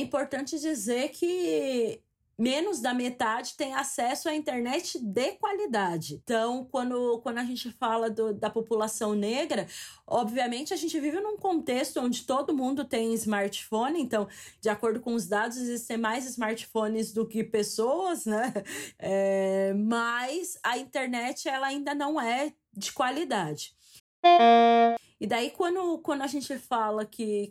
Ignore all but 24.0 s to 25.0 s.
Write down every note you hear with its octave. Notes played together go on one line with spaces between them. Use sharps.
F4
A#3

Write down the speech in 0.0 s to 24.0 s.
importante dizer que menos da metade tem acesso à internet de qualidade. Então, quando, quando a gente fala do, da população negra, obviamente a gente vive num contexto onde todo mundo tem smartphone, então, de acordo com os dados, existem mais smartphones do que pessoas, né? É, mas a internet ela ainda não é de qualidade.